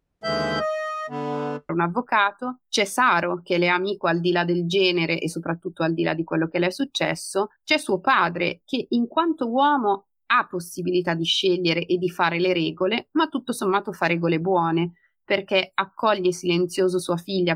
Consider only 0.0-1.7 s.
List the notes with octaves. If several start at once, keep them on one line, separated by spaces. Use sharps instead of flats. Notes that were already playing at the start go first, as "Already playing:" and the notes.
D#2 D3 E3 G#3 E5 G6
D#5
D3 B3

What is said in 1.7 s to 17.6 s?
un avvocato. C'è Saro, che le è amico al di là del genere e soprattutto al di là di quello che le è successo. C'è suo padre, che in quanto uomo ha possibilità di scegliere e di fare le regole, ma tutto sommato fa regole buone perché accoglie silenzioso sua figlia